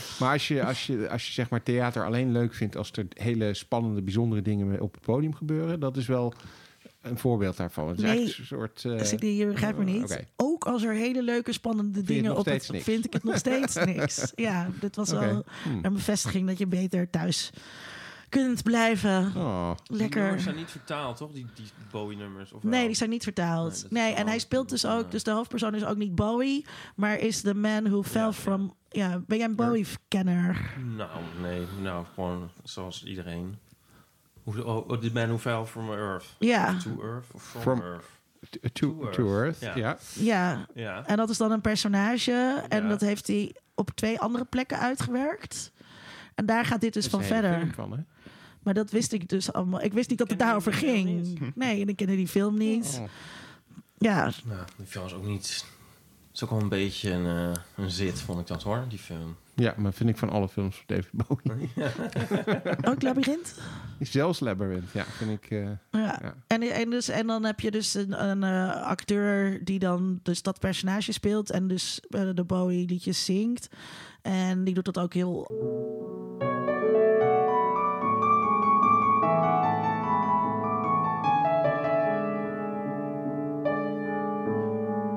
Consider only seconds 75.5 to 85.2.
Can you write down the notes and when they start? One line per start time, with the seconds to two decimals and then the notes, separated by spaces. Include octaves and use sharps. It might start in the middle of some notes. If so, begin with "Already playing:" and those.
Already playing: B2 A3
75.61 B2
76.01 F#3
76.41 B2 C#5
76.68 D5
76.82 A3
76.94 E5
77.21 B2 F#5
77.48 B5
77.62 F#3
77.76 D6
78.01 A2 C#6
78.22 D6
78.42 G#3 C#6
78.62 C#6
78.82 A2 D6
79.02 C#6
79.22 E3 E5
79.43 F#5
79.63 A2 A5
79.83 A5
80.03 G#3 B5
80.23 B5
80.43 A2 B5
80.64 D6
80.83 E3 C#6
81.04 A5
81.24 D3 G#5
81.45 E5
81.64 D3 D5
81.84 E5
82.05 G#3
82.44 G#3
82.86 D3
83.25 D3
83.65 G#3 D5
84.05 G#3
84.45 A2
84.87 G#3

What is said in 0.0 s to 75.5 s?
Maar als je, als, je, als je zeg maar theater alleen leuk vindt als er hele spannende, bijzondere dingen op het podium gebeuren, dat is wel een voorbeeld daarvan. Het is Nee. een soort. eh, Dus ik denk, je begrijpt me niet. Ook als er hele leuke, spannende het dingen op het... niks? Vind ik het nog steeds niks. Ja, dit was wel Hmm. een bevestiging dat je beter thuis kunt blijven. Oh, Die Lekker. nummers zijn niet vertaald, toch? Die, die Bowie-nummers? Nee, die zijn niet vertaald. Nee, en hij speelt dus ook, dus de hoofdpersoon is ook niet Bowie, maar is the man who fell Ja, from. Ja, ben jij een Bowie-kenner? Nou, nee. Nou, gewoon zoals iedereen. Hoe, oh, oh, the man who fell from Earth. Ja, To Earth of from, From- Earth? to, to, to Earth. Ja. Ja. ja. Ja. En dat is dan een personage en Ja. dat heeft hij op twee andere plekken uitgewerkt. En daar gaat dit dus van verder. film van, hè? Maar dat wist ik dus allemaal. Ik wist niet dat het daarover ging. Nee, en ik kende die film niet. Oh. Ja, Nou, die film is ook niet... Het is ook wel een beetje een, eh, een zit, vond ik dat hoor, die film. Ja, maar vind ik van alle films van David Bowie. ook Labyrinth. Zelfs Labyrinth, ja, vind ik. eh, Ja. Ja. En, en, dus, en dan heb je dus een, een eh, acteur die dan dus dat personage speelt en dus eh, de Bowie liedjes zingt. En die doet dat ook heel